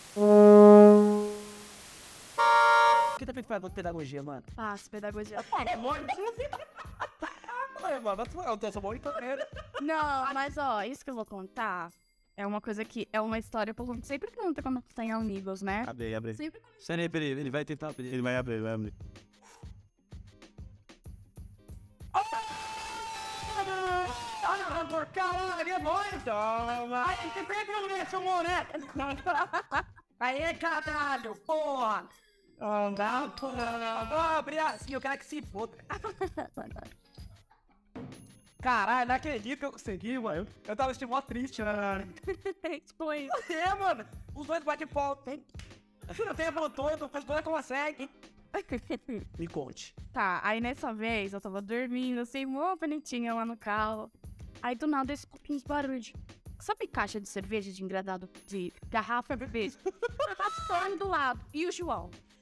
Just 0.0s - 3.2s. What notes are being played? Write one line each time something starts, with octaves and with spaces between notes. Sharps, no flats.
G#3
A#4 C#5 D5 A#5 C6